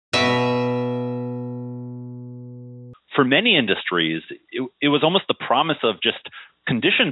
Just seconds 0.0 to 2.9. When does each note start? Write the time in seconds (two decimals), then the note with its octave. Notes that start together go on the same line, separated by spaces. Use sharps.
0.13 B2 E5